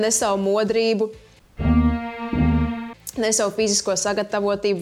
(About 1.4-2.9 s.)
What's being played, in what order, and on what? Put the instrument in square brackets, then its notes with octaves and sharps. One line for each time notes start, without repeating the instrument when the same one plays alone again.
[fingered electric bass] D#2 D#3 G#3 B3 [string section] A#3
[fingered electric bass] D#2 D#3 G#3 B3